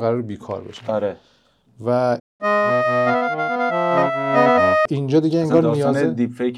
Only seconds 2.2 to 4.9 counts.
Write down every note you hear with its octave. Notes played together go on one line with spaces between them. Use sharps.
G#3 D#5
B2
B2
B3 F5
E5
F5
D#3
F5
B3
F5
F3 E5
C#3
D#5
E5
C#3
B3 D#5
E5
F#2 D#5